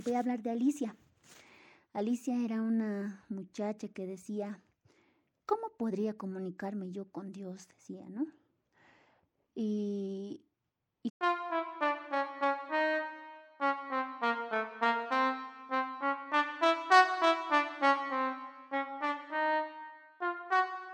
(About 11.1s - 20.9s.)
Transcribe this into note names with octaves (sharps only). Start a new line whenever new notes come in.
F4
E4
D4
C#4
C#4
D#4
C#4
C4
A#3
A3
A#3
C4
C4
C#4
D4
E4
F#4
E4
D4
C#4
C4
C#4
D4
D#4
F4
F#4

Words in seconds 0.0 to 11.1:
voy a hablar de Alicia. Alicia era una muchacha que decía, ¿Cómo podría comunicarme yo con Dios? decía, ¿no? Y, y